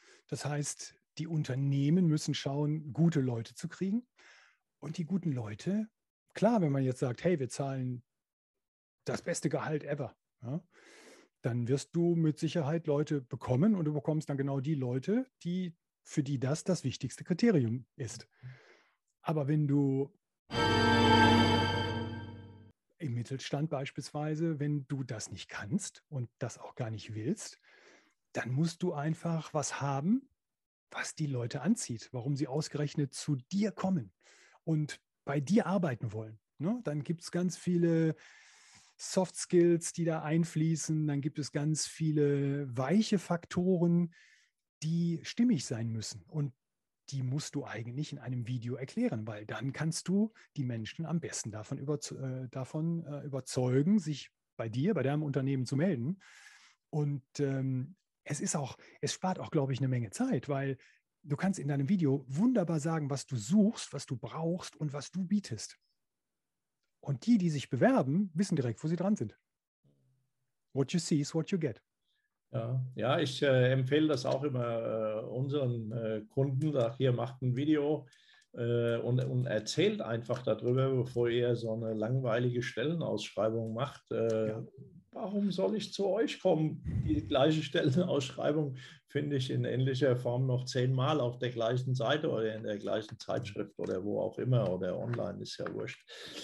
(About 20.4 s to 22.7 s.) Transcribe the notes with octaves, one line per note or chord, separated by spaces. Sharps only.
G1 A#2 E3 A4 A#4 G6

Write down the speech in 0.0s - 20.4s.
Das heißt, die Unternehmen müssen schauen, gute Leute zu kriegen. Und die guten Leute, klar, wenn man jetzt sagt, hey, wir zahlen das beste Gehalt ever, ja, dann wirst du mit Sicherheit Leute bekommen und du bekommst dann genau die Leute, die für die das das wichtigste Kriterium ist. Aber wenn du